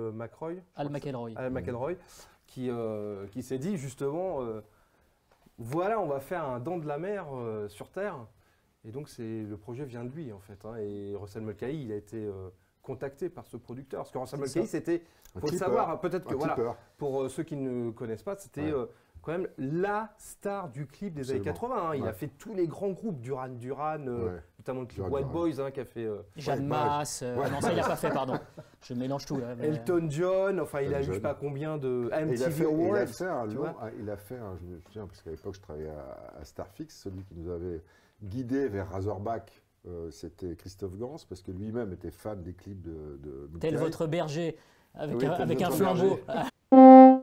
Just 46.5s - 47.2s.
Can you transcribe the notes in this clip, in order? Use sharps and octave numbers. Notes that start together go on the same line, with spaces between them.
C4